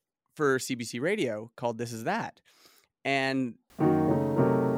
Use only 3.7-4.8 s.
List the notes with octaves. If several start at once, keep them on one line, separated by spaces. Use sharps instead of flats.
F#2 D#3 A#3 D#4 F#4
C#3 A3 D#4
C3 F#3 A3 D#4 A#4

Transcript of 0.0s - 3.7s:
for CBC Radio called "This Is That." And